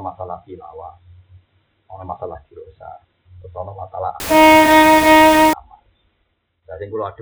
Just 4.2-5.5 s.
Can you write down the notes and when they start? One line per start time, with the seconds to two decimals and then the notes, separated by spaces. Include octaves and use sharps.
4.31 D#4
4.68 D#4
5.05 D#4